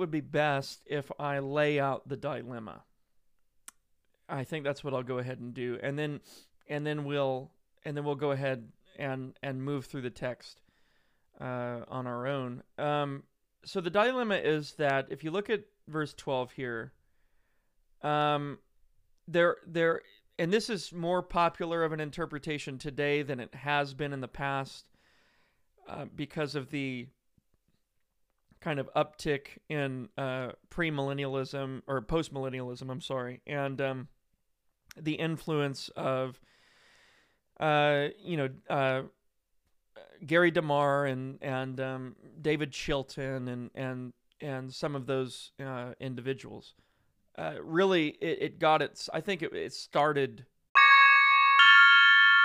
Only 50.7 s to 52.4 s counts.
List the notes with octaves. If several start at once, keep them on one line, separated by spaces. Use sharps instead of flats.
C#6 D6 G#6 A#6 C#7
F6 A6 F7 G7